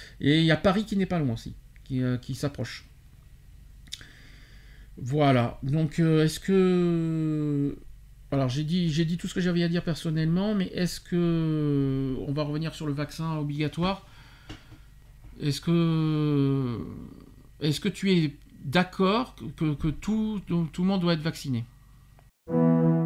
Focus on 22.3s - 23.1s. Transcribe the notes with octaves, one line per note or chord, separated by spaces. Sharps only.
E3 B3